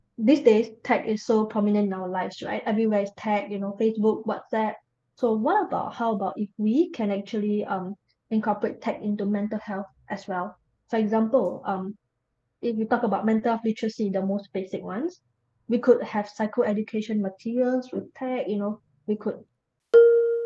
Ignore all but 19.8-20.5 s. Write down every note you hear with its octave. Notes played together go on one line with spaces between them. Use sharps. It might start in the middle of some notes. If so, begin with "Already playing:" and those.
A#4